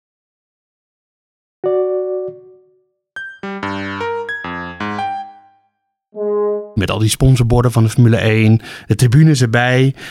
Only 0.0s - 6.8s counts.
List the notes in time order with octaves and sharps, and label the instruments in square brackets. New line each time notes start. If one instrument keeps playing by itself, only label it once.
[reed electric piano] F#4 D5
[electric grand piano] G6
G3
G2
A#4
G#6
F2
G#2
G5
[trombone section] G#3